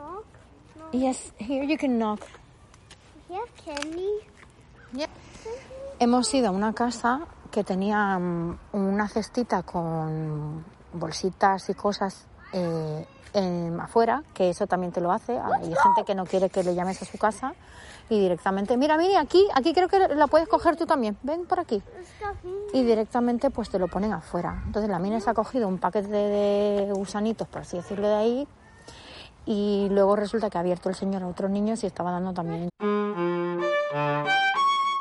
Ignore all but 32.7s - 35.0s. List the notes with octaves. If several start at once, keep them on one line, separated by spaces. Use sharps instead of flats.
G#3
F3
D5
D3
G5
C#6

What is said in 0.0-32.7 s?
Yes here you can knock. You have candy. Hemos ido a una casa que tenía mm, una cestita con bolsitas y cosas eh, en- afuera, que eso también te lo hace. Hay gente que no quiere que le llames a su casa y directamente, mira, mira, aquí, aquí creo que la puedes coger tú también. Ven por aquí. Y directamente pues te lo ponen afuera. Entonces la mina se ha cogido un paquete de gusanitos, por así decirlo, de ahí. Y luego resulta que ha abierto el señor a otros niños y estaba dando también